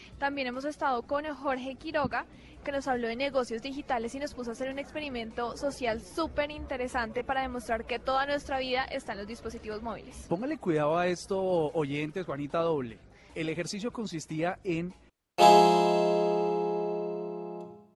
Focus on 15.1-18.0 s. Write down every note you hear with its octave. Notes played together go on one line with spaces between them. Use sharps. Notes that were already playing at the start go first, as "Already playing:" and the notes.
F3 G#3 D#4 E4 G#4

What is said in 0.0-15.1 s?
También hemos estado con Jorge Quiroga, que nos habló de negocios digitales y nos puso a hacer un experimento social súper interesante para demostrar que toda nuestra vida está en los dispositivos móviles. Póngale cuidado a esto, oyentes, Juanita Doble. El ejercicio consistía en